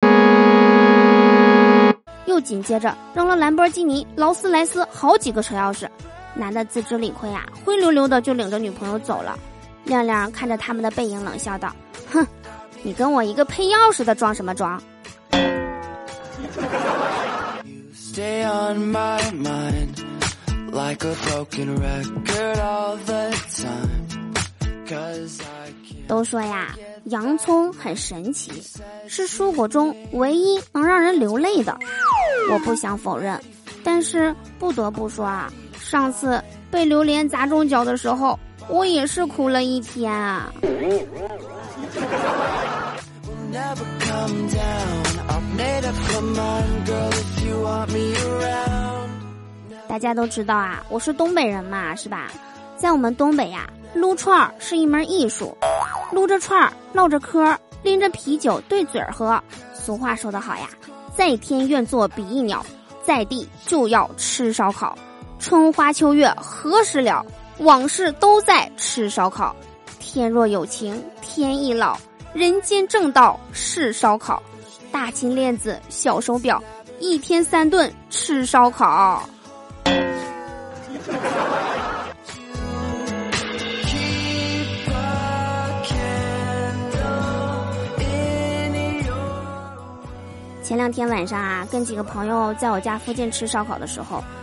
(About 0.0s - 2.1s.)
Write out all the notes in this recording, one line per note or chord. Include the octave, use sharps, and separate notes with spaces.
G#3 A#3 B3 G#4 C#5